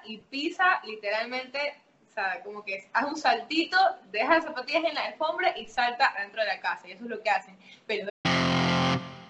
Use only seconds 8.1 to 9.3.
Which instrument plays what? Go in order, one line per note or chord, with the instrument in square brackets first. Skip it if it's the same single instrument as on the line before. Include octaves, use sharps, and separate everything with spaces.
[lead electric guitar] F2 C3